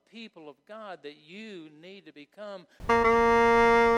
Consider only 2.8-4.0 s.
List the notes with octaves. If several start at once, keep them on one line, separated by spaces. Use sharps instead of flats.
A#3
A#3